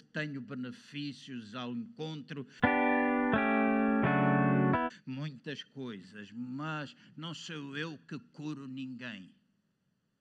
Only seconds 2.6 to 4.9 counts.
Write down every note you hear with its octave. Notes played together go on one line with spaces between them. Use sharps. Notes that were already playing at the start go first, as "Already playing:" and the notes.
B3 D4 G4
A3 C#4 G4
C#3 F#3 A3 D4 F#4
B3 E4